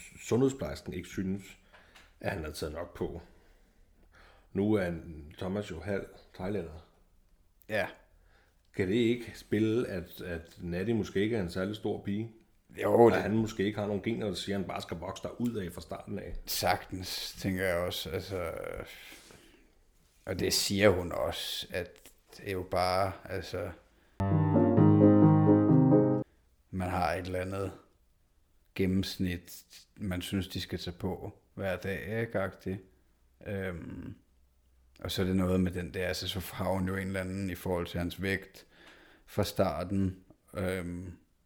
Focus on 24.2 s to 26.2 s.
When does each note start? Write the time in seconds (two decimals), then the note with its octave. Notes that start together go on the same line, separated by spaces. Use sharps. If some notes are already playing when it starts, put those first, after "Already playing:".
Already playing: G2
24.31 D#3
24.54 A#3 C#4 F4
24.77 G#2 D#3
25.00 G#3 C4 D#4
25.22 D#3
25.46 G#3 C4 D#4
25.68 C3 D#3
25.91 G#3 C4 D#4